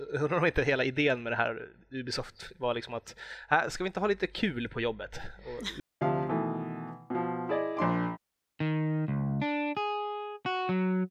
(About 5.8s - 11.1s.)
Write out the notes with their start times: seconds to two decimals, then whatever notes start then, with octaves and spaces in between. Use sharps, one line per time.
6.01 D2 C3 F3 F5
6.28 B2 D#3 E3 A3
7.10 B2 F3
7.49 E4 G#4 D5 D#5
7.77 A#1 D4 C6 D6
8.60 D#3
9.08 C#2
9.41 D4
9.77 G#4
10.46 F#4
10.69 F#3